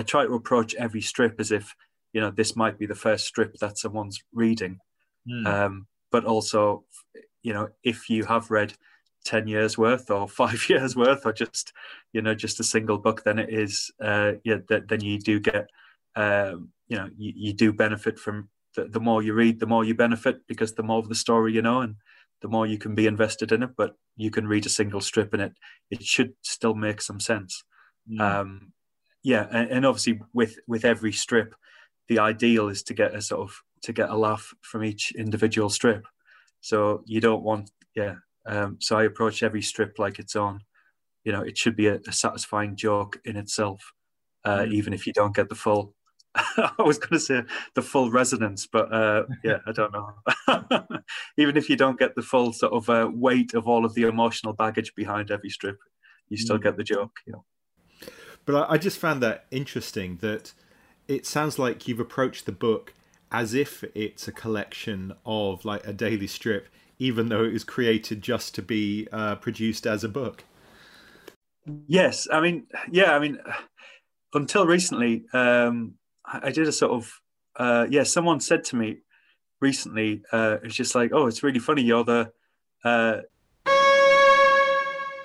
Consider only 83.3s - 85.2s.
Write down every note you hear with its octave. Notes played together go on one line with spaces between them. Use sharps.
C#5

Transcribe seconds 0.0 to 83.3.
try to approach every strip as if you know this might be the first strip that someone's reading mm. um, but also you know if you have read 10 years worth or five years worth or just you know just a single book then it is uh yeah th- then you do get um you know you, you do benefit from the, the more you read the more you benefit because the more of the story you know and the more you can be invested in it but you can read a single strip and it it should still make some sense mm. um yeah and, and obviously with with every strip the ideal is to get a sort of to get a laugh from each individual strip so you don't want yeah um, so I approach every strip like it's on. You know, it should be a, a satisfying joke in itself, uh, mm. even if you don't get the full. I was going to say the full resonance, but uh, yeah, I don't know. even if you don't get the full sort of uh, weight of all of the emotional baggage behind every strip, you still mm. get the joke. You know. But I just found that interesting that it sounds like you've approached the book as if it's a collection of like a daily strip even though it was created just to be uh, produced as a book. Yes, I mean, yeah, I mean, until recently, um, I did a sort of, uh, yeah, someone said to me recently, uh, it's just like, oh, it's really funny. You're the, uh,